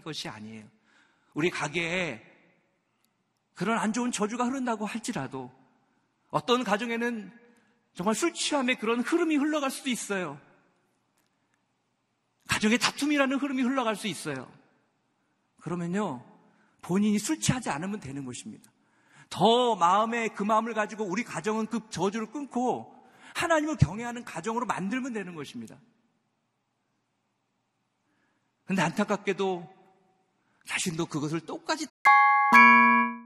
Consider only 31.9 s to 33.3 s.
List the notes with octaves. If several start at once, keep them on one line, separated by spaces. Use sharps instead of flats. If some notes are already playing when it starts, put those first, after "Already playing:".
G#5 C#6 G#6 C7
A#3 B5 C#6 G#6 C#7 D7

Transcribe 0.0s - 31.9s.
것이 아니에요. 우리 가게에 그런 안 좋은 저주가 흐른다고 할지라도 어떤 가정에는 정말 술 취함에 그런 흐름이 흘러갈 수도 있어요. 가정의 다툼이라는 흐름이 흘러갈 수 있어요. 그러면요, 본인이 술 취하지 않으면 되는 것입니다. 더 마음에 그 마음을 가지고 우리 가정은 그 저주를 끊고 하나님을 경외하는 가정으로 만들면 되는 것입니다. 근데 안타깝게도 자신도 그것을 똑같이